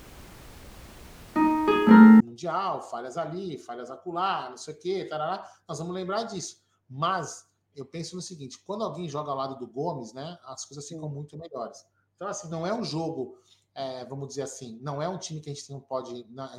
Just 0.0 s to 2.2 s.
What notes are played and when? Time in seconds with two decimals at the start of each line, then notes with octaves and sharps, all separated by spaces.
1.36 D#4
1.68 G#4
1.86 A3 C4 A#4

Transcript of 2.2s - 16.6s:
Mundial, falhas ali, falhas acolá, não sei o quê, tarará, nós vamos lembrar disso. Mas eu penso no seguinte: quando alguém joga ao lado do Gomes, né, as coisas ficam muito melhores. Então, assim, não é um jogo, é, vamos dizer assim, não é um time que a gente não pode, a